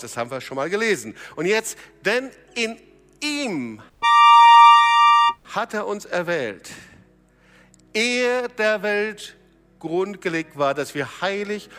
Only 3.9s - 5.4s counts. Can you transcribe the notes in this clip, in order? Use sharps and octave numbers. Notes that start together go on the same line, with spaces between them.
A#5 D6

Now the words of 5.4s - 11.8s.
hat er uns erwählt ehe der Welt grundgelegt war, dass wir heilig